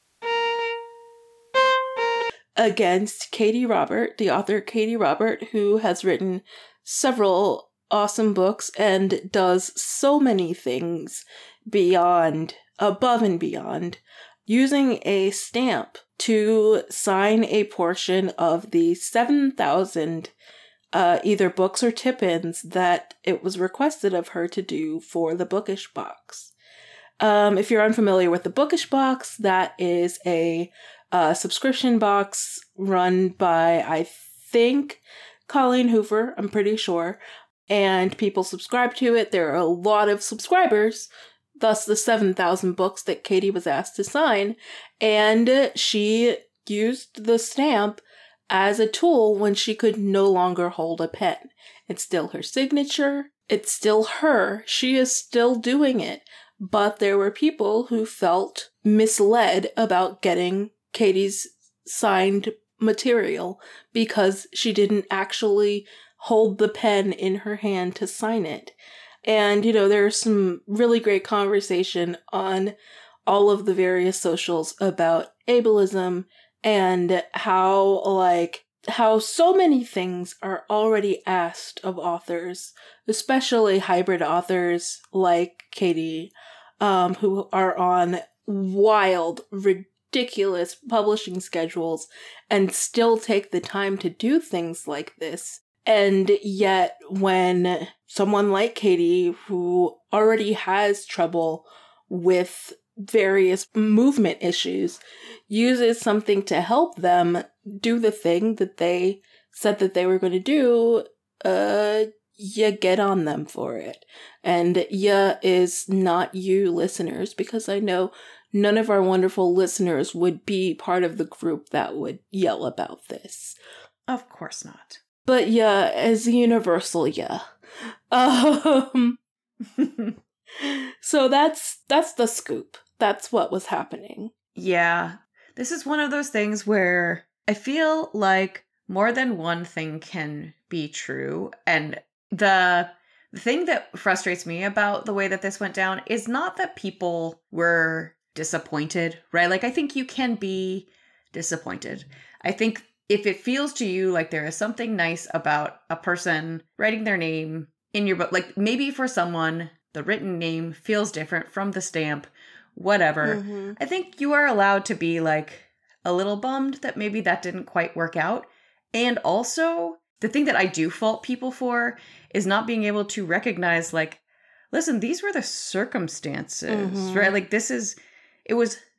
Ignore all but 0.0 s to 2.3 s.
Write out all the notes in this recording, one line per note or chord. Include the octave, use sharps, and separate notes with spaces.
A#4
C5
A#4